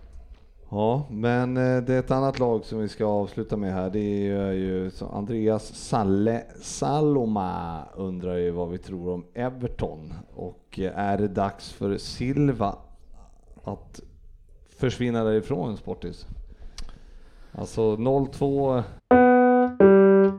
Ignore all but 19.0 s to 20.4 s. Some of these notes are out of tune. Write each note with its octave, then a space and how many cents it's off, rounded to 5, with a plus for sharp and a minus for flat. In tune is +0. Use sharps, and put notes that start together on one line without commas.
B3 +10
G3 -10